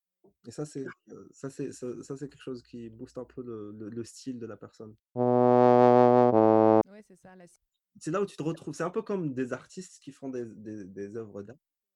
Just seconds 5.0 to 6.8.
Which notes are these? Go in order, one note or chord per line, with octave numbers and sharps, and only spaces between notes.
B2
A2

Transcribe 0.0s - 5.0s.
Et ça, c'est euh, ça, c'est ça, c'est quelque chose qui booste un peu le, le, style de la personne.